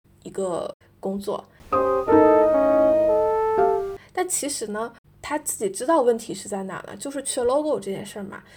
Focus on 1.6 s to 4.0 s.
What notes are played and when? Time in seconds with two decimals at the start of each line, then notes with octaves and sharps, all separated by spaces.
1.73 C#4 G4 C5 D#6
2.08 A2 D#4 E4 A4 A#4 D#5
2.53 C#4
3.09 A4
3.58 G4 F5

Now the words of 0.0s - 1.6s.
一个工作。